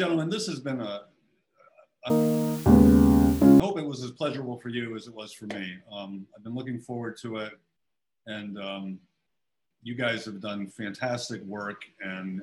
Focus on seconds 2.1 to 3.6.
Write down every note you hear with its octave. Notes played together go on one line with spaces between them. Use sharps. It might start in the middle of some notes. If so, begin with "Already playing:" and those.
Already playing: D#3 A#3 D#4
D#2 C#3 G#3 B3
C#3 G#3 C#4 F4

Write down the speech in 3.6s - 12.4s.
hope it was as pleasurable for you as it was for me. Um, I've been looking forward to it. And um, you guys have done fantastic work. And